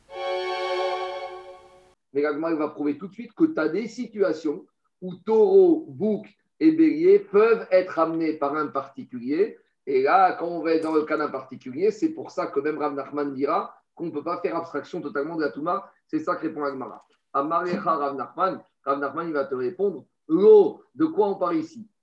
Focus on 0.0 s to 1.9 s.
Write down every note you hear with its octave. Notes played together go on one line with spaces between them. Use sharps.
F#4 A4 C#5 F#5 G5 C#6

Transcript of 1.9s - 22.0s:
Mais l'Agma va prouver tout de suite que tu as des situations où taureaux, boucs et béliers peuvent être amenés par un particulier. Et là, quand on va être dans le cas d'un particulier, c'est pour ça que même Rav Nachman dira qu'on ne peut pas faire abstraction totalement de la Touma. C'est ça que répond Agmara. Amarecha Rav Nachman, Rav Nachman, il va te répondre L'eau, de quoi on parle ici?